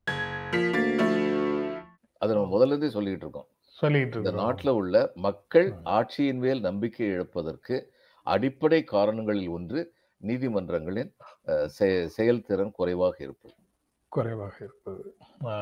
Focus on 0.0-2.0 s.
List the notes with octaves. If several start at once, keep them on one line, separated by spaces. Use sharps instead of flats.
F#1 G#6
A#2 F3 B6
D2 A#3 A6
F3 A3 E4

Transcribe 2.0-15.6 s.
அதை நம்ம முதல்ல இருந்தே சொல்லிட்டு இருக்கோம். சொல்லிட்டு இந்த இருக்கோம் நாட்டில் உள்ள மக்கள். ஆட்சியின் மேல் நம்பிக்கை இழப்பதற்கு அடிப்படை காரணங்களில் ஒன்று நீதிமன்றங்களின் செயல்திறன் குறைவாக இருப்பது. குறைவாக இருப்பது.